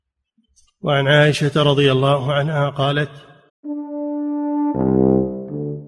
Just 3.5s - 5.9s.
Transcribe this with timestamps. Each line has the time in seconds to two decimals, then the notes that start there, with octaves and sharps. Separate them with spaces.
3.66 D4
4.74 C2
5.49 D2